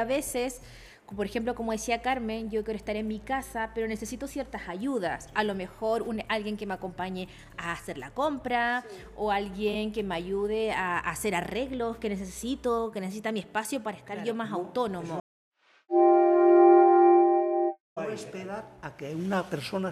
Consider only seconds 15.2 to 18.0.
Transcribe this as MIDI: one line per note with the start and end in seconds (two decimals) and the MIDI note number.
15.91 17.67 65
15.91 17.67 67
15.91 17.67 75
15.91 17.67 79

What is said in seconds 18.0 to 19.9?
No esperar a que una persona